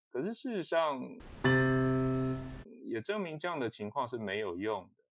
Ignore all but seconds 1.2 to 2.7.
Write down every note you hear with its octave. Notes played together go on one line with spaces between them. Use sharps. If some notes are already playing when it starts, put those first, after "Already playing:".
C3 A6 F#7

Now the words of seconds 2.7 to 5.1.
也证明这样的情况是没有用的。